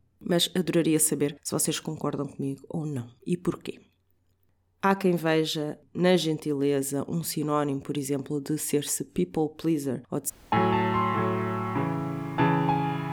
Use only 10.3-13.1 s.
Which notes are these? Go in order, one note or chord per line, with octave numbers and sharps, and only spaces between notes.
A2 F#3 G#5
A5
C6
A2 F#3
C#3 E3
C#3 E3 A5
G#5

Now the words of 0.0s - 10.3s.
Mas adoraria saber se vocês concordam comigo ou não e porquê. Há quem veja na gentileza um sinónimo, por exemplo, de ser-se people pleaser ou de